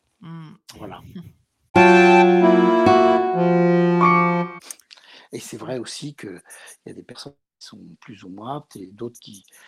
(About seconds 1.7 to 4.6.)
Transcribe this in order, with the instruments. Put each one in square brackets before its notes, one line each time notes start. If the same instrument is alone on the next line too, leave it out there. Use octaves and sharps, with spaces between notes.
[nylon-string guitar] F#3 [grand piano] F4 [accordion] G5 A5
[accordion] A#3 E4
[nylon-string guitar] F#4
[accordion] F3
[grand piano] C#6 D6 C#7